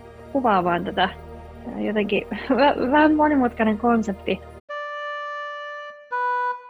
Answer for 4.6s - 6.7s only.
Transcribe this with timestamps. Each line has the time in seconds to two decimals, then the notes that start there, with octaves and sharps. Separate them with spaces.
4.70 D5
6.11 B4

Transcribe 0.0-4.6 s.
kuvaamaan tätä jotenkin vähän monimutkainen konsepti.